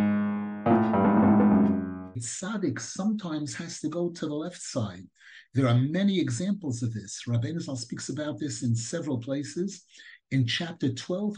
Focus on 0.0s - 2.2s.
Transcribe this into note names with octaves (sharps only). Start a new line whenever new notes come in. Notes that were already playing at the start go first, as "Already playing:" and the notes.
Already playing: G#2
A#2
A2
G2
G#2
A2
G#2
A2
G#2
F#2